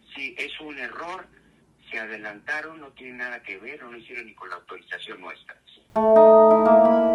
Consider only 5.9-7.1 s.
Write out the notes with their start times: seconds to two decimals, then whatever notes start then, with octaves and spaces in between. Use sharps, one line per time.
5.96 A3
6.16 D#4
6.51 E4
6.65 A#3
6.85 B5